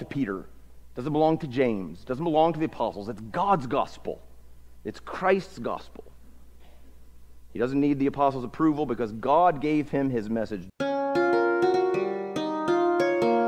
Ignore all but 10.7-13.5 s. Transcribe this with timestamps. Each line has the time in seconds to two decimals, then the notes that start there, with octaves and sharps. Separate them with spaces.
10.80 C#4
11.15 F4
11.33 A#4
11.62 F#4
11.74 F#4
11.94 G3
12.36 D#4
12.68 F4
13.00 C#5
13.22 A#3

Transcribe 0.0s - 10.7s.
to Peter. Doesn't belong to James. Doesn't belong to the apostles. It's God's gospel. It's Christ's gospel. He doesn't need the apostles' approval because God gave him his message